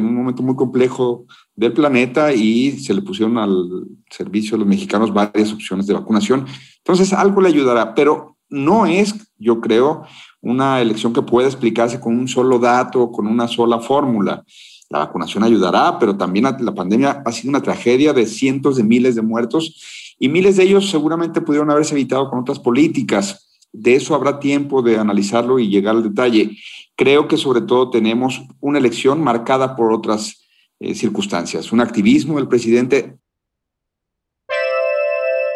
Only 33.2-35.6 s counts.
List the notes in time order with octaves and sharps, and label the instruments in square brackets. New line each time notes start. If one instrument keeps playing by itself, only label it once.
[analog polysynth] C5 D5 E5 E7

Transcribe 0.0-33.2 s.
un momento muy complejo del planeta y se le pusieron al servicio de los mexicanos varias opciones de vacunación. Entonces, algo le ayudará, pero no es, yo creo, una elección que pueda explicarse con un solo dato, con una sola fórmula. La vacunación ayudará, pero también la pandemia ha sido una tragedia de cientos de miles de muertos y miles de ellos seguramente pudieron haberse evitado con otras políticas. De eso habrá tiempo de analizarlo y llegar al detalle. Creo que sobre todo tenemos una elección marcada por otras eh, circunstancias. Un activismo del presidente